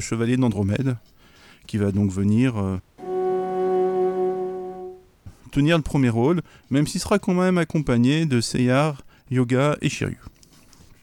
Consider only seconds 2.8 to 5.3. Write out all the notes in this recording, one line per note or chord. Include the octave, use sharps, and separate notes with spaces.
F#3 F#4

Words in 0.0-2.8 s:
chevalier d'Andromède, qui va donc venir